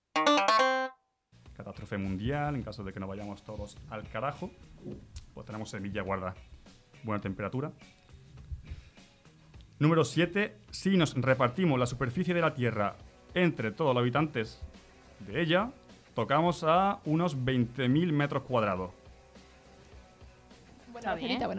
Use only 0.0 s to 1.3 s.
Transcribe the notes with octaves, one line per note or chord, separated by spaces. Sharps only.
D#3
D4
G3
A3
C4